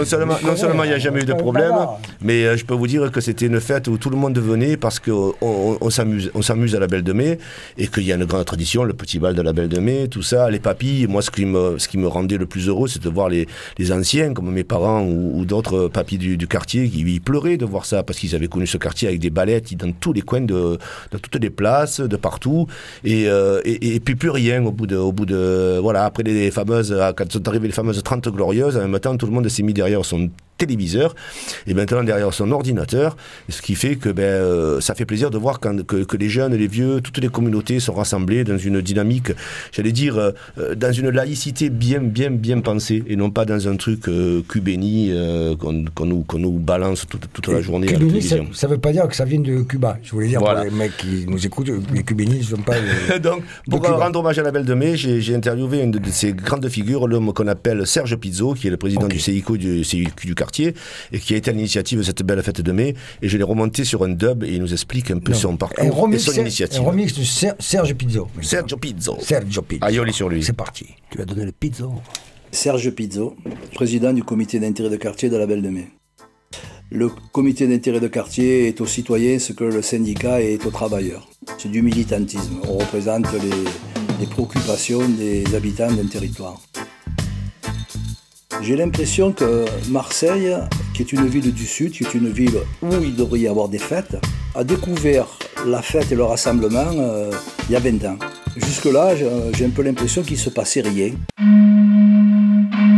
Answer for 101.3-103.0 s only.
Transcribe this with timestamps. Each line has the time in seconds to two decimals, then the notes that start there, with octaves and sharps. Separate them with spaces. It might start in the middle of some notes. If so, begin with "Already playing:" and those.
101.39 G#3
102.72 A#3
102.76 G#3